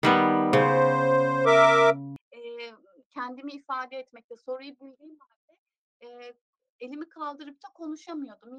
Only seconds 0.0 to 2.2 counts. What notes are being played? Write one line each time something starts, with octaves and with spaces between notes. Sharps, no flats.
D#3 G3 B3
C#3 C5
A#4 E5 D6